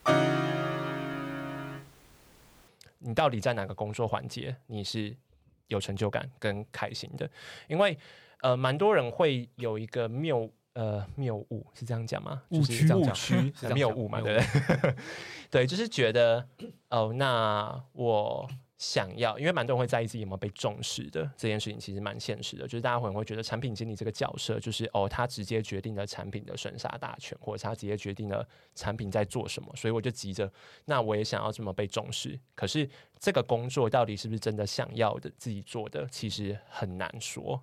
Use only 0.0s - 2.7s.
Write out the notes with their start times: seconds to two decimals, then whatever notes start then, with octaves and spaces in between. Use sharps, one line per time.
0.06 C#3 E3 D#4 F#4 D#5 D6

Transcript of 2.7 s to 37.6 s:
你到底在哪个工作环节你是有成就感跟开心的，因为。呃，蛮多人会有一个谬呃谬误，是这样讲吗？误区误区谬误嘛，对不对？对，就是觉得哦，那我。想要，因为蛮多人会在意自己有没有被重视的这件事情，其实蛮现实的。就是大家可能会觉得产品经理这个角色，就是哦，他直接决定了产品的生杀大权，或者他直接决定了产品在做什么，所以我就急着，那我也想要这么被重视。可是这个工作到底是不是真的想要的自己做的，其实很难说。